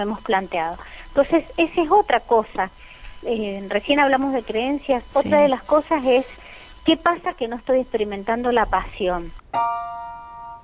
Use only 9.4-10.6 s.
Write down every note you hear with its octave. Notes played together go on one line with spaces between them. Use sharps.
F5 A#5 D6